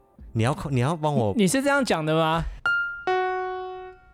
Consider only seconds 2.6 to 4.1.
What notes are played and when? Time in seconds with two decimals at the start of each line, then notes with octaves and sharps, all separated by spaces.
2.66 F6
3.07 F#4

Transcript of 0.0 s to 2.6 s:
你要你要帮我，你是这样讲的吗？